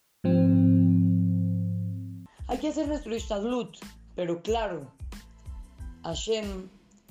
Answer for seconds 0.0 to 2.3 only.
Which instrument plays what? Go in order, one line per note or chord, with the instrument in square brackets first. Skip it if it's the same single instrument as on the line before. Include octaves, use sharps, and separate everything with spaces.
[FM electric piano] G#2 F3 C4